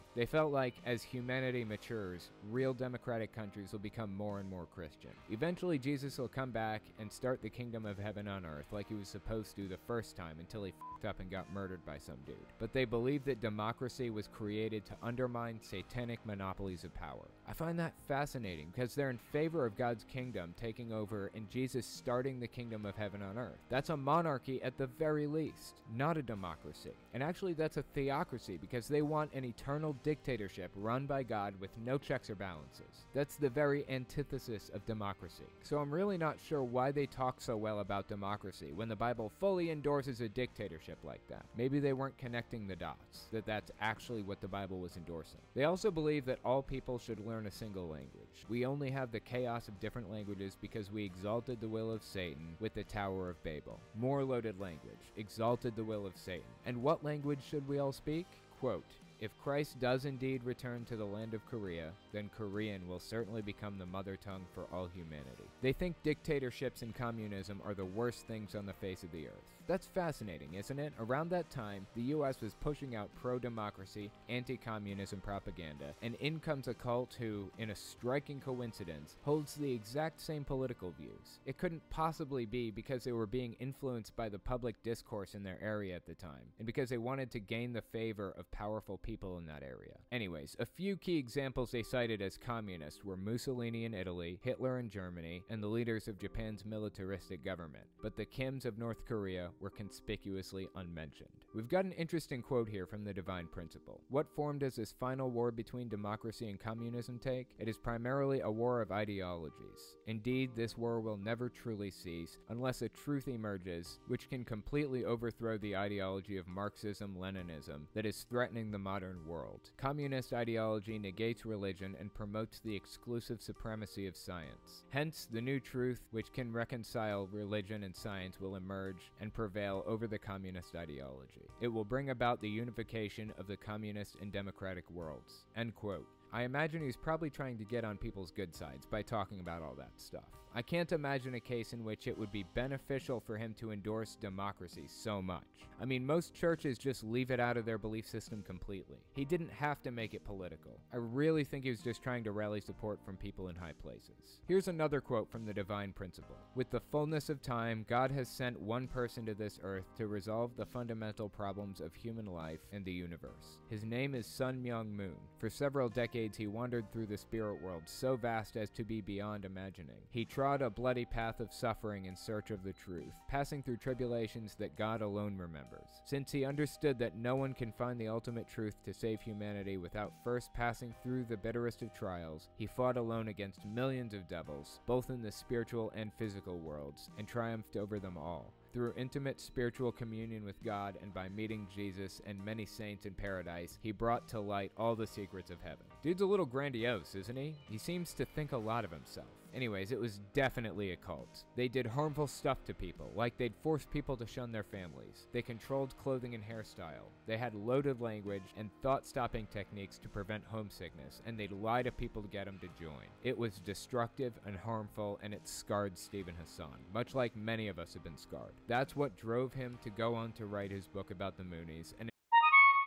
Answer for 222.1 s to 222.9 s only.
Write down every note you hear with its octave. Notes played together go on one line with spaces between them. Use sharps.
A#5
D#6
C#6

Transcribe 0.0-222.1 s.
They felt like as humanity matures, real democratic countries will become more and more Christian. Eventually, Jesus will come back and start the kingdom of heaven on earth like he was supposed to the first time until he up and got murdered by some dude. But they believe that democracy was created to undermine satanic monopolies of power. I find that fascinating because they're in favor of God's kingdom taking over and Jesus starting the kingdom of heaven on earth. That's a monarchy at the very least, not a democracy. And actually, that's a theocracy because they want an eternal dictatorship run by God with no checks or balances. That's the very antithesis of democracy. So I'm really not sure why they talk so well about democracy when the Bible fully endorses a dictatorship like that. Maybe they weren't connecting the dots, that that's actually what the Bible was endorsing. They also believe that all people should learn a single language. We only have the chaos of different languages because we exalted the will of Satan with the Tower of Babel. More loaded language, exalted the will of Satan. And what language should we all speak? Quote, if Christ does indeed return to the land of Korea, then Korean will certainly become the mother tongue for all humanity. They think dictatorships and communism are the worst things on the face of the earth. That's fascinating, isn't it? Around that time, the US was pushing out pro democracy, anti communism propaganda, and in comes a cult who, in a striking coincidence, holds the exact same political views. It couldn't possibly be because they were being influenced by the public discourse in their area at the time, and because they wanted to gain the favor of powerful people in that area. Anyways, a few key examples they cited as communist were Mussolini in Italy, Hitler in Germany, and the leaders of Japan's militaristic government, but the Kims of North Korea were conspicuously unmentioned. We've got an interesting quote here from the Divine Principle. What form does this final war between democracy and communism take? It is primarily a war of ideologies. Indeed, this war will never truly cease unless a truth emerges which can completely overthrow the ideology of Marxism Leninism that is threatening the modern world. Communist ideology negates religion and promotes the exclusive supremacy of science. Hence, the new truth, which can reconcile religion and science, will emerge and prevail over the communist ideology. It will bring about the unification of the communist and democratic worlds. End quote. I imagine he's probably trying to get on people's good sides by talking about all that stuff. I can't imagine a case in which it would be beneficial for him to endorse democracy so much. I mean, most churches just leave it out of their belief system completely. He didn't have to make it political. I really think he was just trying to rally support from people in high places. Here's another quote from the Divine Principle With the fullness of time, God has sent one person to this earth to resolve the fundamental problems of human life and the universe. His name is Sun Myung Moon. For several decades, he wandered through the spirit world so vast as to be beyond imagining. He trod a bloody path of suffering in search of the truth, passing through tribulations that God alone remembers. Since he understood that no one can find the ultimate truth to save humanity without first passing through the bitterest of trials, he fought alone against millions of devils, both in the spiritual and physical worlds, and triumphed over them all. Through intimate spiritual communion with God and by meeting Jesus and many saints in paradise, he brought to light all the secrets of heaven. Dude's a little grandiose, isn't he? He seems to think a lot of himself. Anyways, it was definitely a cult. They did harmful stuff to people, like they'd force people to shun their families. They controlled clothing and hairstyle. They had loaded language and thought stopping techniques to prevent homesickness, and they'd lie to people to get them to join. It was destructive and harmful, and it scarred Steven Hassan, much like many of us have been scarred. That's what drove him to go on to write his book about the Moonies and